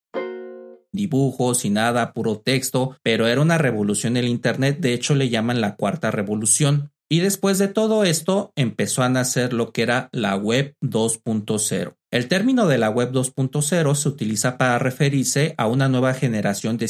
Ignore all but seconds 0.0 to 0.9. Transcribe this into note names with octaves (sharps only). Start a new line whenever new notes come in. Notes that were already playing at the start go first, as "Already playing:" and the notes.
A#3 F#4 C5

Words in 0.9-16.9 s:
dibujos, sin nada, puro texto, pero era una revolución el Internet, de hecho le llaman la cuarta revolución. Y después de todo esto empezó a nacer lo que era la Web 2.0. El término de la Web 2.0 se utiliza para referirse a una nueva generación de